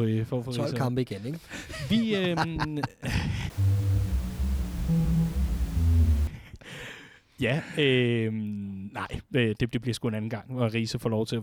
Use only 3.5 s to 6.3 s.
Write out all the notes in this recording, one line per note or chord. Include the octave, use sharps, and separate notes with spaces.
G2
B1
B1
C2
A#1
E1
E3
B1
C2
A1
E2
D2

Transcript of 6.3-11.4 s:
Ja, øh, nej, øh, det, det bliver sgu en anden gang, hvor Riese får lov til at